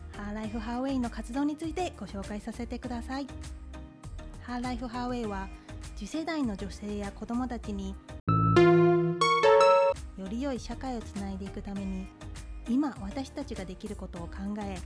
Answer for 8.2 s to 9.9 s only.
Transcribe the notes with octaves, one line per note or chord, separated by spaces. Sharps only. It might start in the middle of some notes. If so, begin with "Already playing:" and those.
A1 E6
E3 F4
A#4 C#6
A4 A#4 C#5 A#5
E6